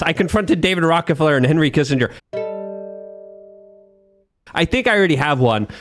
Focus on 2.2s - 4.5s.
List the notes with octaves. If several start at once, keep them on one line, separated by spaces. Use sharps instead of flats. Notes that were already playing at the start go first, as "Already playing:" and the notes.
G3 A4 D#5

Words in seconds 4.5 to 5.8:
I think I already have one.